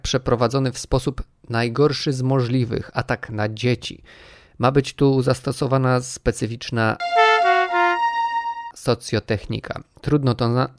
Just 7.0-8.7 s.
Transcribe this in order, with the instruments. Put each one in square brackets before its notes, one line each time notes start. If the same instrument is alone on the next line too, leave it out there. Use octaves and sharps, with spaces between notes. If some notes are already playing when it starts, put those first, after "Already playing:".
Already playing: [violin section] F5
[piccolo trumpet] A4
F#4
[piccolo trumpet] F4 [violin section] A#5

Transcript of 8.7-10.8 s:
socjotechnika. Trudno to, na,